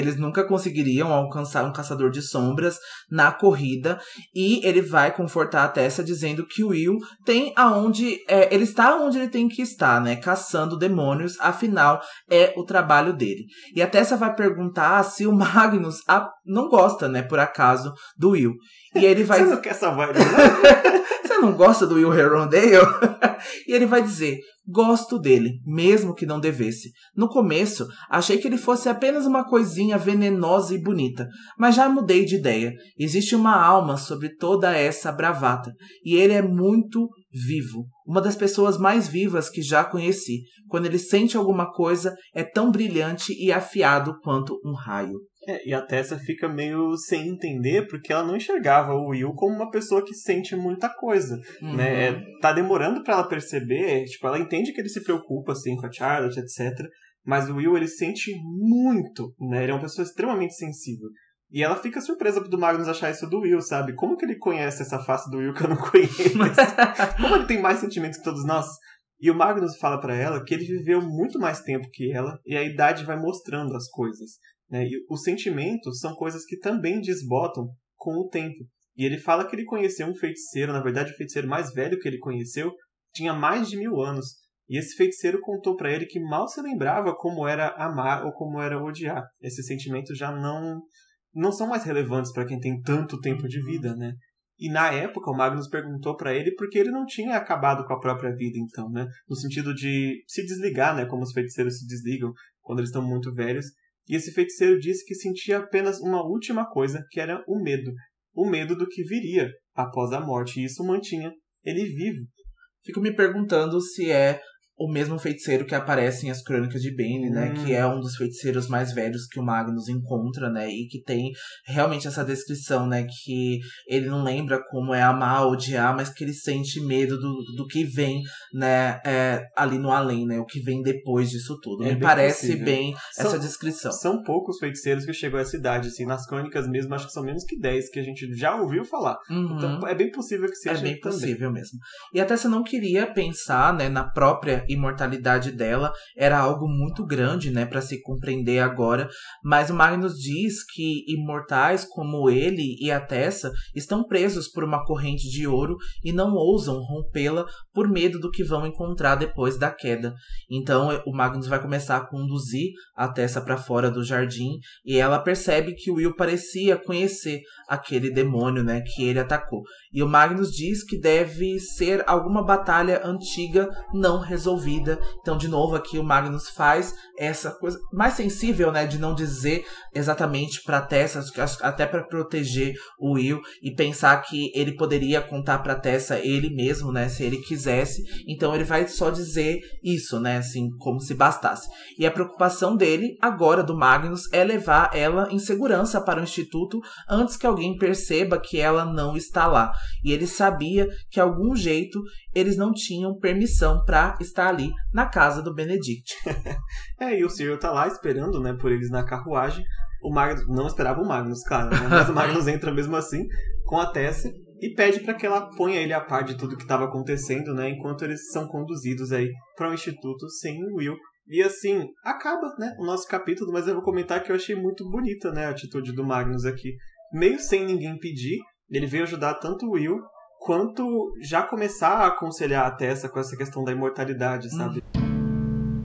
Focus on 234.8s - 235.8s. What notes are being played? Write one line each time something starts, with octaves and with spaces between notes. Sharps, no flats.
B1 D3 A3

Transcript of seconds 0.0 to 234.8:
Eles nunca conseguiriam alcançar um caçador de sombras na corrida e ele vai confortar a Tessa dizendo que o Will tem aonde é, ele está onde ele tem que estar, né? Caçando demônios, afinal é o trabalho dele. E a Tessa vai perguntar se o Magnus a, não gosta, né? Por acaso do Will. E ele vai. Você não quer essa vibe, Você não gosta do Will Herondale? e ele vai dizer: Gosto dele, mesmo que não devesse. No começo, achei que ele fosse apenas uma coisinha venenosa e bonita, mas já mudei de ideia. Existe uma alma sobre toda essa bravata, e ele é muito vivo. Uma das pessoas mais vivas que já conheci. Quando ele sente alguma coisa, é tão brilhante e afiado quanto um raio. É, e a Tessa fica meio sem entender porque ela não enxergava o Will como uma pessoa que sente muita coisa, uhum. né? É, tá demorando para ela perceber, tipo, ela entende que ele se preocupa assim com a Charlotte, etc. Mas o Will ele sente muito, né? Ele é uma pessoa extremamente sensível. E ela fica surpresa do Magnus achar isso do Will, sabe? Como que ele conhece essa face do Will que eu não conheço? Como ele tem mais sentimentos que todos nós? E o Magnus fala para ela que ele viveu muito mais tempo que ela e a idade vai mostrando as coisas. Né? E os sentimentos são coisas que também desbotam com o tempo. E ele fala que ele conheceu um feiticeiro, na verdade, o feiticeiro mais velho que ele conheceu tinha mais de mil anos. E esse feiticeiro contou para ele que mal se lembrava como era amar ou como era odiar. Esses sentimentos já não não são mais relevantes para quem tem tanto tempo de vida, né? E na época o Magnus perguntou para ele porque ele não tinha acabado com a própria vida, então, né? No sentido de se desligar, né? Como os feiticeiros se desligam quando eles estão muito velhos. E esse feiticeiro disse que sentia apenas uma última coisa, que era o medo. O medo do que viria após a morte. E isso mantinha ele vivo. Fico me perguntando se é o mesmo feiticeiro que aparece em As Crônicas de Bane, né? Hum. Que é um dos feiticeiros mais velhos que o Magnus encontra, né? E que tem realmente essa descrição, né? Que ele não lembra como é amar odiar, mas que ele sente medo do, do que vem, né? É, ali no além, né? O que vem depois disso tudo. É Me parece possível. bem são, essa descrição. São poucos feiticeiros que chegou a essa idade, assim. Nas crônicas mesmo, acho que são menos que 10 que a gente já ouviu falar. Uhum. Então é bem possível que seja. É bem também. possível mesmo. E até você não queria pensar, né? Na própria imortalidade dela era algo muito grande, né, para se compreender agora, mas o Magnus diz que imortais como ele e a Tessa estão presos por uma corrente de ouro e não ousam rompê-la por medo do que vão encontrar depois da queda. Então o Magnus vai começar a conduzir a Tessa para fora do jardim e ela percebe que o Will parecia conhecer aquele demônio, né, que ele atacou. E o Magnus diz que deve ser alguma batalha antiga não resolvida resolvida. Então, de novo, aqui o Magnus faz essa coisa mais sensível, né, de não dizer exatamente para Tessa, até para proteger o Will e pensar que ele poderia contar para Tessa ele mesmo, né, se ele quisesse. Então, ele vai só dizer isso, né, assim, como se bastasse. E a preocupação dele agora do Magnus é levar ela em segurança para o instituto antes que alguém perceba que ela não está lá. E ele sabia que algum jeito eles não tinham permissão para estar ali na casa do Benedict. é, e o Cyril tá lá esperando, né, por eles na carruagem. O Magnus não esperava o Magnus, claro, né? mas o Magnus entra mesmo assim com a Tessa e pede para que ela ponha ele a par de tudo que estava acontecendo, né, enquanto eles são conduzidos aí para o um instituto sem o Will. E assim, acaba, né, o nosso capítulo, mas eu vou comentar que eu achei muito bonita, né, a atitude do Magnus aqui. Meio sem ninguém pedir, ele veio ajudar tanto o Will quanto já começar a aconselhar a Tessa com essa questão da imortalidade, sabe?